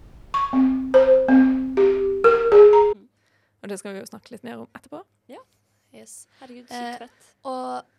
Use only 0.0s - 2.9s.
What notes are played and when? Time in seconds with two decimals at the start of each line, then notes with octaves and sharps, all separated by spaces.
0.34 C#6
0.53 C4
0.94 C5
1.28 C4
1.77 G4
2.24 A#4
2.52 G#4
2.73 A#5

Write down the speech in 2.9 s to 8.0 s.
Mm. Og det skal vi jo snakke litt mer om etterpå. Ja. yes. Herregud, Eh, sykt fett. Og